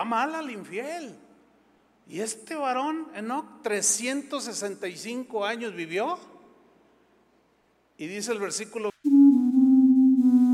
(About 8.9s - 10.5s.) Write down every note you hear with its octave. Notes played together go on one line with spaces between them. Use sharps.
D4
C#4
B3
C4
C4
B3